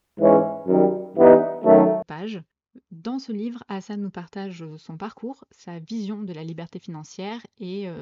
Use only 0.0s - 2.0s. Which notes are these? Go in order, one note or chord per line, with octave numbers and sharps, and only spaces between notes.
G#2 E3 G#3 C#4
F#2 D#3 G3
G2 E3 G3 B3 D#4
F#2 D#3 F#3 A3